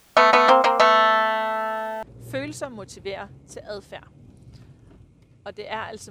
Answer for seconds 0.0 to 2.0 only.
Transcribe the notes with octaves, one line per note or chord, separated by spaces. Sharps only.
A3 B3
A3 B3
A#3 C4
A#3 C4
A3 B3